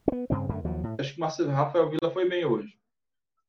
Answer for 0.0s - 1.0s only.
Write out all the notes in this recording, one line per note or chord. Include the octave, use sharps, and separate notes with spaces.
B3 C#4
G2 C#3 C4
F#2 D3 A3
D#2 F3 F#3
A2